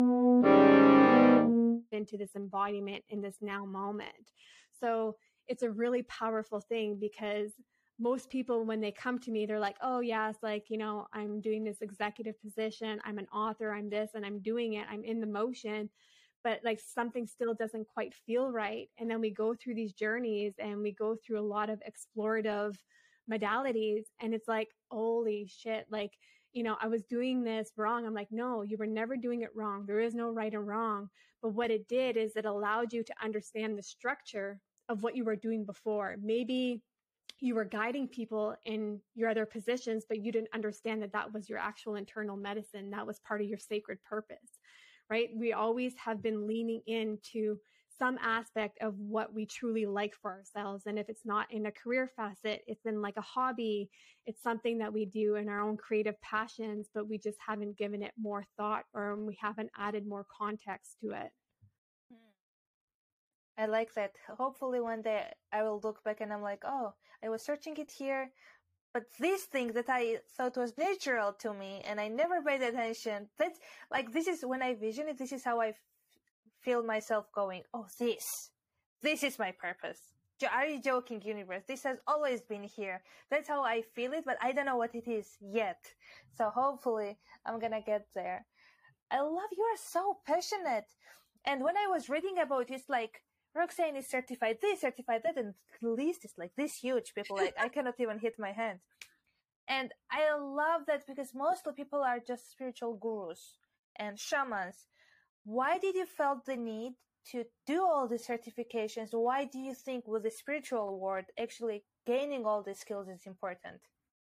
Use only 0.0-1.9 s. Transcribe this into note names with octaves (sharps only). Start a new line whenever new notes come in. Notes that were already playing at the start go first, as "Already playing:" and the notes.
Already playing: B3
G#2 D#3 G3 C#4
B3
A#3